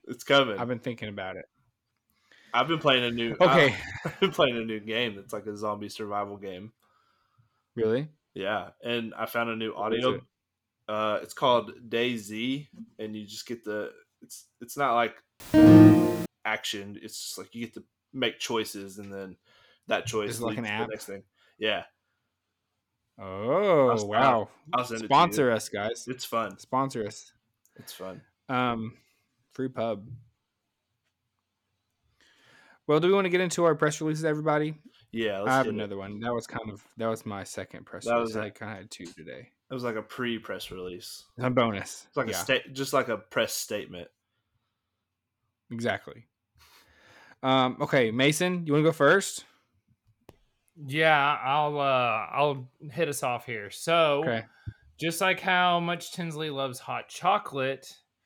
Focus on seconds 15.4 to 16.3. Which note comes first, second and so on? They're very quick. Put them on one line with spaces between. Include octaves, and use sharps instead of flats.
D#4 A#3 A2 F3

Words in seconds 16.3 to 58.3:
action. It's just like you get to make choices, and then that choice Is like an to app? the next thing. Yeah, Oh I'll- wow! I'll send it to you. Sponsor us, guys. it's fun. Sponsor us. It's fun. Um, free pub. Well, do we want to get into our press releases, everybody? Yeah, let's I have get it. another one. That was kind of that was my second press That release. was I kind of had two today. It was like a pre-press release. A bonus. It's like yeah, a state, just like a press statement. exactly. Um, okay, Mason, you want to go first? Yeah, I'll uh I'll hit us off here. So Okay. just like how much Tinsley loves hot chocolate,